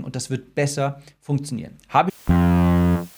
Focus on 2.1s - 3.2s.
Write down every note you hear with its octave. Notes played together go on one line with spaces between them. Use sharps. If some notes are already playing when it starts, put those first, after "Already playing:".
F2